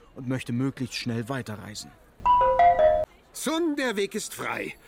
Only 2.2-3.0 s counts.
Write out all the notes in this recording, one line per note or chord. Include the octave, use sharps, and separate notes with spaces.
B5
C5
F5
D#5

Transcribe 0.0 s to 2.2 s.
und möchte möglichst schnell weiterreisen.